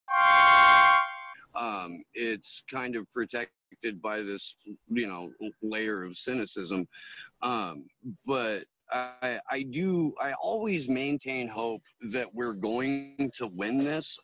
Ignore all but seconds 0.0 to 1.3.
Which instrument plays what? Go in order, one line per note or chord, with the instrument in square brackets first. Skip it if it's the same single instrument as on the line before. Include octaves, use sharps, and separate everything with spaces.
[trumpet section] F5 G5 C6 C#6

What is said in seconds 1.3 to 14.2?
Um, it's kind of protected by this, you know, layer of cynicism. Um, but I, I do, I always maintain hope that we're going to win this.